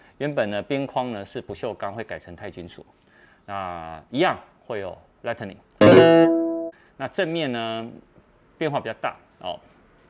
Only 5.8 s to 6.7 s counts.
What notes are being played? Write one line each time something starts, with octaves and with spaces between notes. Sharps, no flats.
G#2
F3
F#2
E3